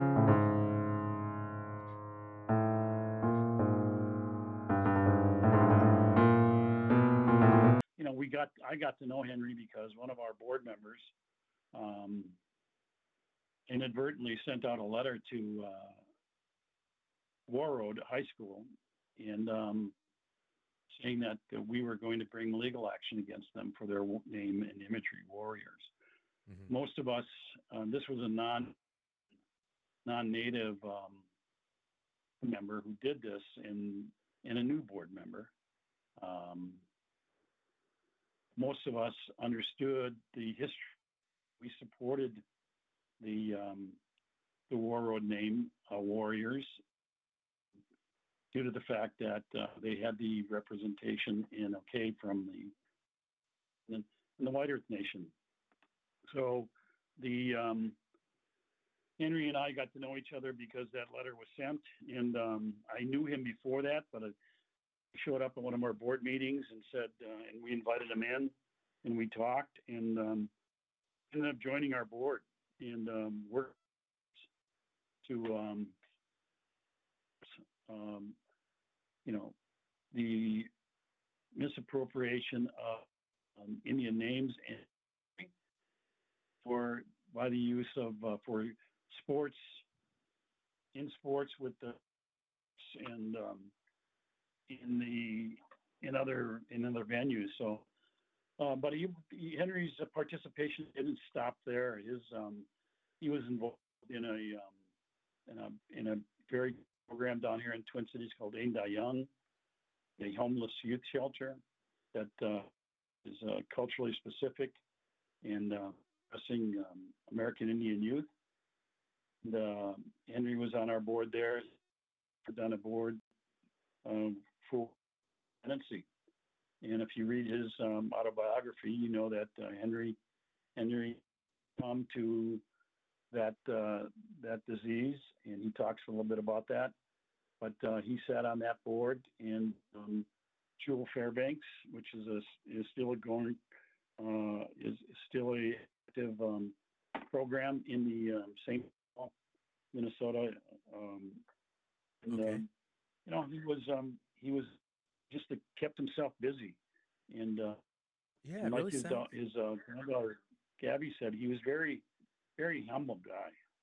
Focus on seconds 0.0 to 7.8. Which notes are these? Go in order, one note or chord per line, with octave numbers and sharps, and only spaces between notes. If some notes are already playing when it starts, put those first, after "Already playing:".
Already playing: C#3 F3
A2
G#2
A2
A#2
G#2
G2
G2
G2
G#2
A2
G#2
G2
G#2
A2
A#2
B2
A#2
A2
A#2
B2